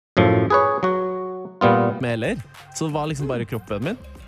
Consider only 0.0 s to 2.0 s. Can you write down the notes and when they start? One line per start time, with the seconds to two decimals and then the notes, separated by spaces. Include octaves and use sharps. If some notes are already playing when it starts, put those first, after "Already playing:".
0.17 F#2 A2 F3
0.50 G#4 B4 C#5
0.83 F#3 F#4
1.61 A#2 G3 B3 F4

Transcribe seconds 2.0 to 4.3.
med heller. Så det var liksom bare kroppen min.